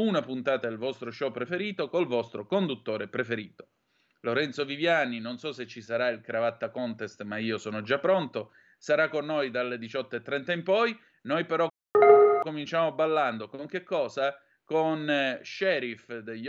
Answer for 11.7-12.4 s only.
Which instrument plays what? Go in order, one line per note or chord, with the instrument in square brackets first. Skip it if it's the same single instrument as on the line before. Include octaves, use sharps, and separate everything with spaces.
[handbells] G#4
F5
G#4